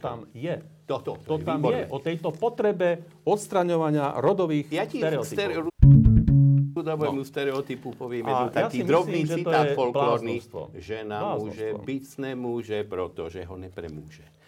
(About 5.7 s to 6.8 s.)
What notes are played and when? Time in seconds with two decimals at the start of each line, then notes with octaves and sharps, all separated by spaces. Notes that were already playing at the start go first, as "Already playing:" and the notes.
5.82 C#3
5.94 A2
6.05 A2
6.16 D#3
6.28 C#3